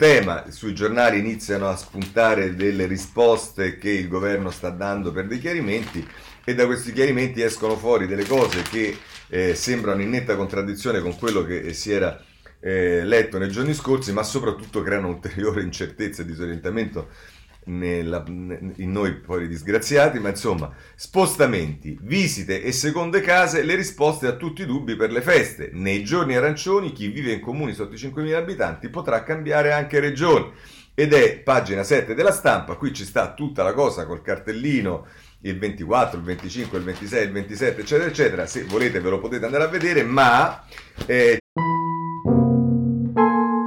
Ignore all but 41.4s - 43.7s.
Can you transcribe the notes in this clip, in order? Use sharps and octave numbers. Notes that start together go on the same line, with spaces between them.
E3 B5
F#2 C3 A#3 B3
A#3 A4 G#5 C6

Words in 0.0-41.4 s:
tema, sui giornali iniziano a spuntare delle risposte che il governo sta dando per dei chiarimenti e da questi chiarimenti escono fuori delle cose che eh, sembrano in netta contraddizione con quello che si era eh, letto nei giorni scorsi, ma soprattutto creano ulteriore incertezza e disorientamento nella, in noi poi disgraziati, ma insomma, spostamenti, visite e seconde case, le risposte a tutti i dubbi per le feste. Nei giorni arancioni chi vive in comuni sotto i 5.000 abitanti potrà cambiare anche regione. ed è pagina 7 della stampa, qui ci sta tutta la cosa col cartellino il 24, il 25, il 26, il 27, eccetera, eccetera. Se volete ve lo potete andare a vedere, ma eh,